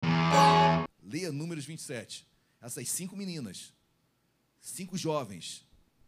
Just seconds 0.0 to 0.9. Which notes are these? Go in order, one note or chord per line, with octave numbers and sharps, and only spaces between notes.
E2
F#2 G#4 C#5